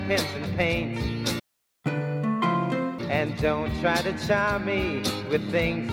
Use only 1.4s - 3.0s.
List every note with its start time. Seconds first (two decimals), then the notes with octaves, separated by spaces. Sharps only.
1.86 D3 D4 B4
2.23 A3
2.42 C#2 F3 E4 F4 C6
2.72 C4 C5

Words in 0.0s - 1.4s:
pinch and paint.